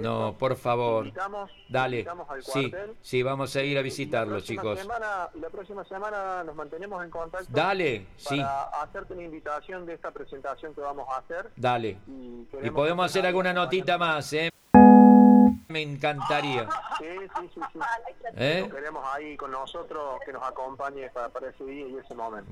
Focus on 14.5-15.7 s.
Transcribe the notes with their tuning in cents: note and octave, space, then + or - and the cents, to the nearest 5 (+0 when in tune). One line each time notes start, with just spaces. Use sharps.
G#3 +0 B3 +0 G#5 +20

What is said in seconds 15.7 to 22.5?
Me encantaría. Sí, sí, sí. sí. ¿Eh? Lo queremos ahí con nosotros, que nos acompañe para, para ese día y ese momento.